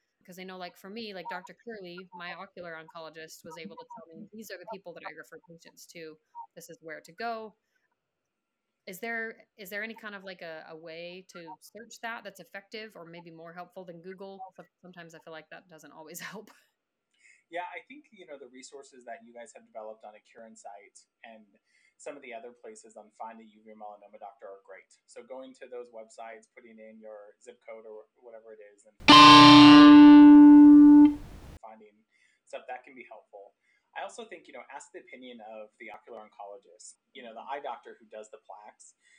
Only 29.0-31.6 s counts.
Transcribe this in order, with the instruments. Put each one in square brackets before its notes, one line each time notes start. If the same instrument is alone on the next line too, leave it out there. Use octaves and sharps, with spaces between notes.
[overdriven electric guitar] D4 C6